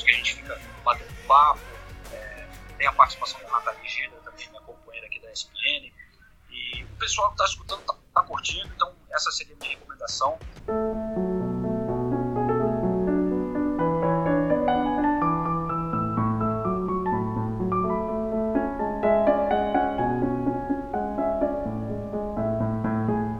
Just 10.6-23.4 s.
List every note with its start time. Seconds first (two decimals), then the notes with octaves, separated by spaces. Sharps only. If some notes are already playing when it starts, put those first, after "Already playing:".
10.68 A3 A4
10.93 A3
11.16 F#3
11.40 B2
11.64 A3
11.88 B2
12.12 C#4
12.35 B2 G#4
12.49 A4
12.60 A3 G#4
12.83 F#3
13.07 D4
13.31 B3
13.55 D4
13.78 E3 B4
14.02 E3 C#5
14.26 D4 C#5
14.50 B3 D5
14.68 F#5
14.74 D4
14.86 G#5
14.98 D4
15.04 A5
15.21 E3 D6
15.45 E3 D6
15.69 E3 E6
15.93 A2 E6
16.17 A2 C#6
16.41 A3 E6
16.65 F#3 D6
16.88 F#3 C#6
17.06 A5
17.12 A2 B5
17.36 A2
17.60 F#3
17.72 D6
17.84 A3
17.90 B5
18.08 A3
18.32 A3
18.55 C#4
18.79 G#3 A5
19.03 G#3 E5
19.27 C#4 D5
19.51 G#3 F#5
19.74 C#4 F#5
19.98 B2 G#5
20.22 C#4
20.46 C#4
20.70 C#4
20.93 G#3 F#5
21.18 C#4 E5
21.41 C#4 D5
21.65 A2
21.89 G#3
22.13 G#3
22.37 A2 E5
22.60 A2
22.84 A2
23.08 A2 G#4